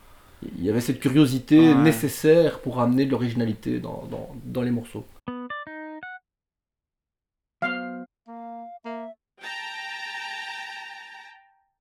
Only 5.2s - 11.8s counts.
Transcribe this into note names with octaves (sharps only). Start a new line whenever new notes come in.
B3
D5
D#4
F#5
F#3 B3 C5 F5
A#3 F5
A#3 E5
G5 A5 A#5